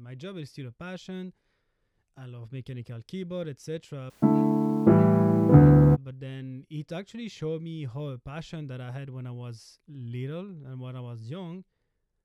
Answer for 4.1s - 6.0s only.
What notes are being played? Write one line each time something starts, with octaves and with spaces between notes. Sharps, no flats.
D3 A3 E4
A2 E3 G3 E4
D2 D3 B3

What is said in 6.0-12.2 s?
But then it actually showed me how a passion that I had when I was little and when I was young